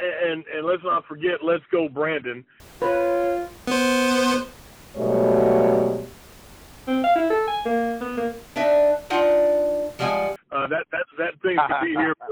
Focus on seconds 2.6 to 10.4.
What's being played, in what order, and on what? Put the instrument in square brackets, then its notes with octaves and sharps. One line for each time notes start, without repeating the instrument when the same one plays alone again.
[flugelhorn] F4 [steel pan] B4 [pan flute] C#5
[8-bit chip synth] B3 C5
[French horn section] G#2 B2 F#3 G3 A3 C#5
[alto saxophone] C4
F5
E4
A4
G#5
A#3
B3
A#3
[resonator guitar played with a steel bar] D4 D#4 B4 E5
D4 D#4 F4 F#5
F3 G3 G#3 F#5 G#5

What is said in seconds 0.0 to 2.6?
and and let's not forget, let's go, Brandon.